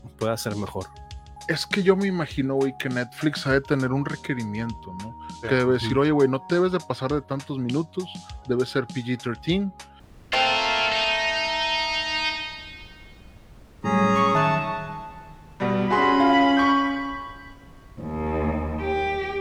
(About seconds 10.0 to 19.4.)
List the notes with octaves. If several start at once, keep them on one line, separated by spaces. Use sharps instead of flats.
A3 C4 F4 A#4
D#4
A2 F#3 G3 C#4 G#4 A#5
C#6
D#3 E5 A5 F#6
B2 G3
C#4 F#4 G#4 B5 C6
F4
C#6 G6
D#2
G4